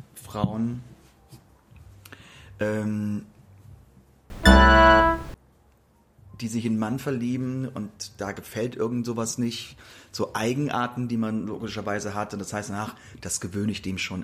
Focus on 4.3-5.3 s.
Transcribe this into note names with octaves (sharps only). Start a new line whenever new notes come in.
C2 A2 A3 E4 F#6 A6